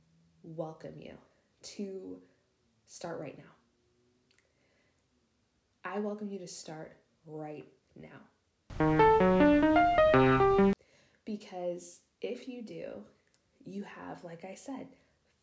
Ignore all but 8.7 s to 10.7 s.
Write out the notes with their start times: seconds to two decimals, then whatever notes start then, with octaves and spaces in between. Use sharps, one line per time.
8.80 D#3
8.99 A4
9.20 F#3
9.40 D4
9.62 D#4
9.76 F5
9.98 D#5
10.13 C3
10.40 G4
10.58 G3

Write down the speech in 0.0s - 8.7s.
welcome you to start right now. I welcome you to start right now.